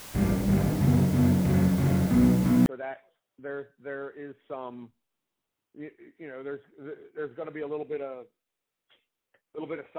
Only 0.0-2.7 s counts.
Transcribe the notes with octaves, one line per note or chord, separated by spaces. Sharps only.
A#1 G#2 D#3 G3
A#1 G#2 D#3 G3
F#2 C#3 F#3 B3
F#2 C#3 F#3 B3
F2 C#3 F#3
F2 C#3 F#3
C2 B2 F#3 B3
B2 F#3 B3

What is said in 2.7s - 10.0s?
So that there there is some you, you know there's there's going to be a little bit of little bit of hmm.